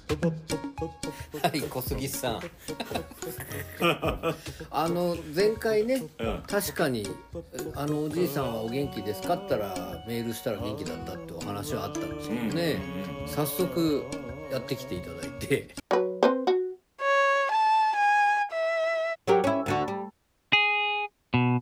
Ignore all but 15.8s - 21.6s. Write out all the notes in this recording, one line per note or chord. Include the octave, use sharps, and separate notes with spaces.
F#3 B4
C4 B4 C5
F#4
C#5
A5
G#5
E5
F#3 G4 A#4
C#4 E4
D2 D3 F#4
G3
G#4
B2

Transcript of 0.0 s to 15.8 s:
バッバッバッはい小杉さん。あの前回ね確かにあのおじいさんはお元気ですかって言ったらメールしたら元気だったってお話はあったんですけどね。早速やってきていただいて。